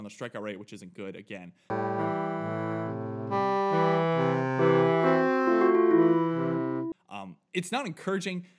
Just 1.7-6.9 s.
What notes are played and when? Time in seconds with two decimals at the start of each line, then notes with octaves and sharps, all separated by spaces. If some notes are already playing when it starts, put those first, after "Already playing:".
Already playing: A2 G3
1.96 E3
2.40 A2
2.84 C3
3.28 G3
3.72 E3
4.15 C3
4.59 E3 G4
5.03 C4 F#4
5.47 A3 F4
5.61 F#4
5.75 F4
5.91 E3 E4
6.35 C3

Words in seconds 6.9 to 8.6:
Um, it's not encouraging.